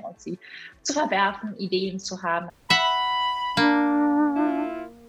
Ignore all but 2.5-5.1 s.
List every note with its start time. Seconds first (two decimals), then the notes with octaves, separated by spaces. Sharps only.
2.70 E5 F#5 B5
3.57 A#3 D4
4.36 E4 F4